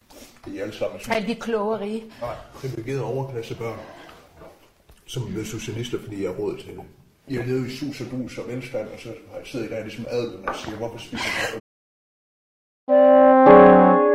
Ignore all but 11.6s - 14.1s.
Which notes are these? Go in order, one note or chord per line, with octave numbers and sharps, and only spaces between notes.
C4 D5
F#3 D4 G#4 C#5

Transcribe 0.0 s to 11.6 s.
de alle sammen er de kloge og rige? Nej, privilegerede overklasse børn, som er blevet socialister, fordi jeg har råd til det. I har levet i sus og dus og velstand, og så har jeg siddet i dag ligesom adelen og siger, hvorfor spiser